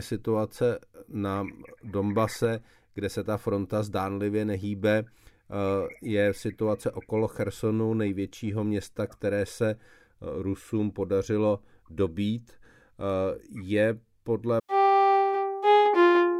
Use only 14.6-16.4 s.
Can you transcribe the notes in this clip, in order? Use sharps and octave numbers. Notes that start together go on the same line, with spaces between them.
G4
G#4
F4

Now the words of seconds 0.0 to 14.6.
situace na Donbase, kde se ta fronta zdánlivě nehýbe, je situace okolo Chersonu, největšího města, které se Rusům podařilo dobít. Je podle